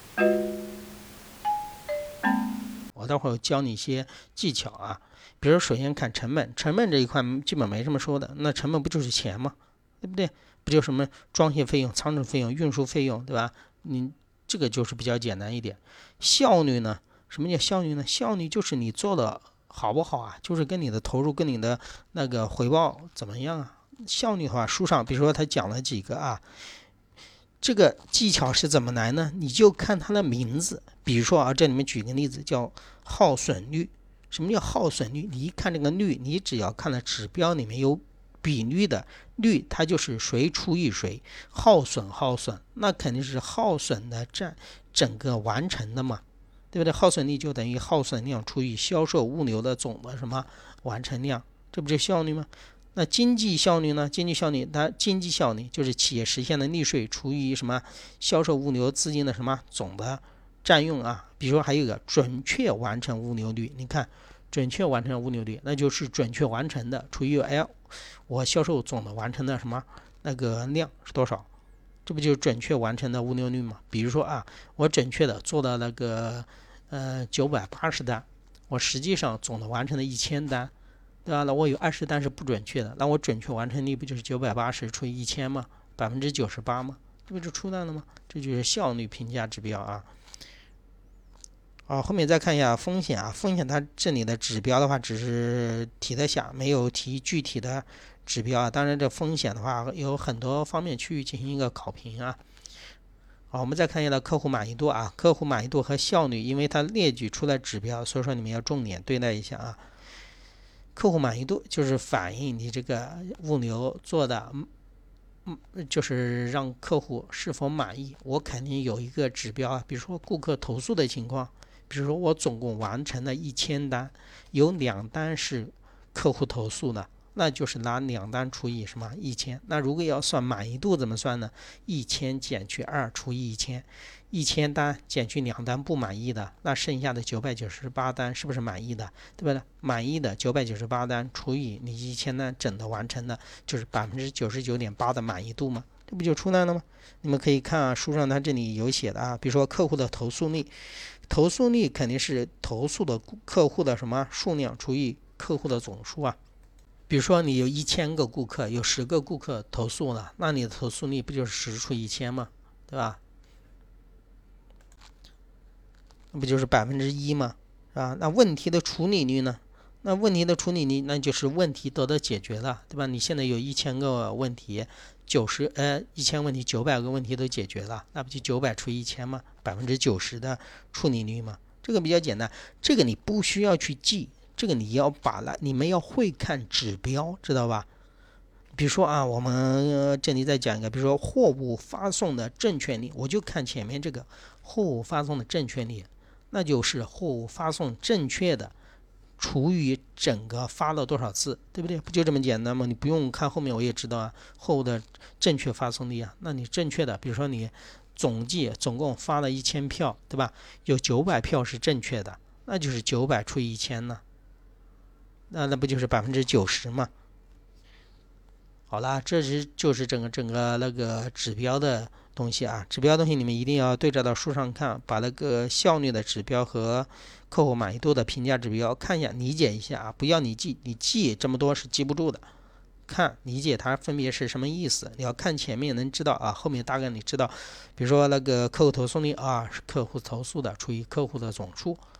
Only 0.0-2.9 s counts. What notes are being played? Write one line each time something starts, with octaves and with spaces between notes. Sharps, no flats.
G#3 F4 F#4 B4 D#5
G#5
D5
G#3 A#3 C4 G5 B5